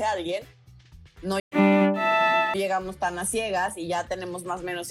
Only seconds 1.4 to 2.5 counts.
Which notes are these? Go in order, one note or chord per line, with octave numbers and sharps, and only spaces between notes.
G3 D4
E5 A5